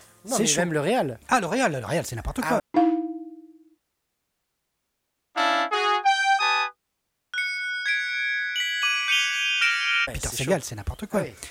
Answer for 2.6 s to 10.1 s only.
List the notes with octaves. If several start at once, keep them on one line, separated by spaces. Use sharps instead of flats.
D#4 E4 F5
C#4 D4 E4 F5 A5
F#4 G#4
G5
G4 B4 G#5 A5 D#6
F#6 C#7
G#6 B6 D7
B6 F#7
D6 D#7 F#7
G6 C#7 D#7 F7 G7
F6 A#6 D7 E7